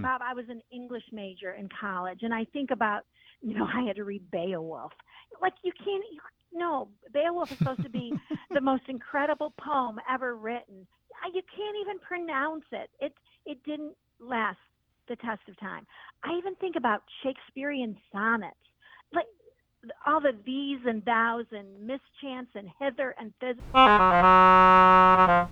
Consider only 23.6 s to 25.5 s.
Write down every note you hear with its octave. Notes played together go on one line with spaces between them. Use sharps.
C4
G#3
F#3
F3
F#3
F#3
F3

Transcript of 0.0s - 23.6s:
Bob, I was an English major in college, and I think about, you know, I had to read Beowulf. Like, you can't, you, no, Beowulf is supposed to be the most incredible poem ever written. You can't even pronounce it. It it didn't last the test of time. I even think about Shakespearean sonnets, like all the these and thous and mischance and hither and